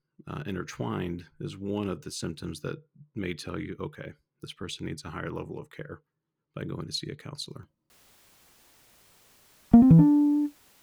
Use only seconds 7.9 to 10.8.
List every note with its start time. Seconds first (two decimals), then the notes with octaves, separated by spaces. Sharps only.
9.73 A#3
9.82 C4
9.90 E3
9.99 D4